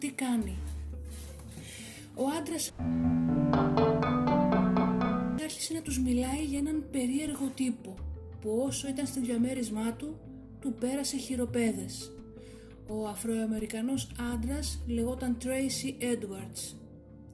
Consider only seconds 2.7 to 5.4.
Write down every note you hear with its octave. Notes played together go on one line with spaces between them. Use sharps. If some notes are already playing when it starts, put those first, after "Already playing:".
E2
E2
D3
E2 G3
E2 A3
E2 B3
F#3 D4
F#3 A3
B2 A3
A3 B3